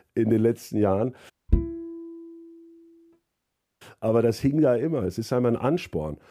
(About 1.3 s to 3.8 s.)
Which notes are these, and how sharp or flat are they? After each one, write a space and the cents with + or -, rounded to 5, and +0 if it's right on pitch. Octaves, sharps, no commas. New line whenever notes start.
E4 +20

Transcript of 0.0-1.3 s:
in den letzten Jahren.